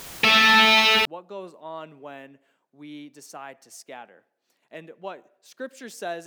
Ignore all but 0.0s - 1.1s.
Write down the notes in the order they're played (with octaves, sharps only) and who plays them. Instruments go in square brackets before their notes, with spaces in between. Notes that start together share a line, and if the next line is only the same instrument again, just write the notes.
[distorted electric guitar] A4 E5